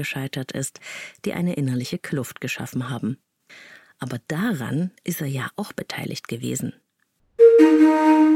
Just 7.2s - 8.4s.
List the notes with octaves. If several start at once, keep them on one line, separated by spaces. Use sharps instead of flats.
A#4
D#4
D#4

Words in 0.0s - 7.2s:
gescheitert ist, die eine innerliche Kluft geschaffen haben. Aber daran ist er ja auch beteiligt gewesen.